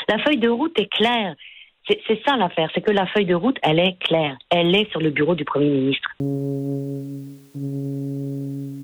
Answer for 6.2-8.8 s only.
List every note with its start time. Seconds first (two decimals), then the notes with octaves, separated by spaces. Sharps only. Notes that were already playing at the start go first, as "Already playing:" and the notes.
Already playing: C#3
7.55 C#3